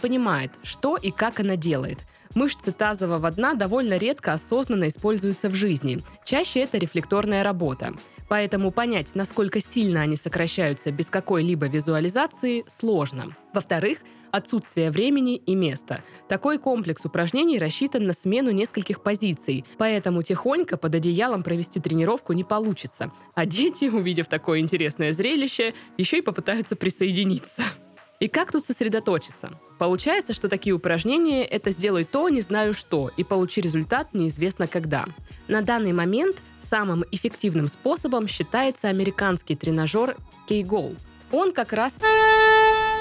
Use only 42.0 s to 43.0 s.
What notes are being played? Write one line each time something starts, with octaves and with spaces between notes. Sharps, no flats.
A4 A5